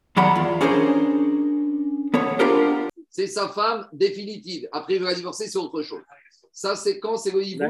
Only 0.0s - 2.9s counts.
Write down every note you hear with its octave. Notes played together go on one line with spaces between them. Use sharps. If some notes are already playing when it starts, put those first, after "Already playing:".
E2 D#3 F#3 D5 F#5 B5
E2 F4
C#4 D4 G#4 A#4 C5 C#5
B3 A4 C#5
B3 D4 F4 G4 A#4 C5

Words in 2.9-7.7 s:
c'est sa femme définitive. Après, il va divorcer, c'est autre chose. Ça, c'est quand c'est le hiboum.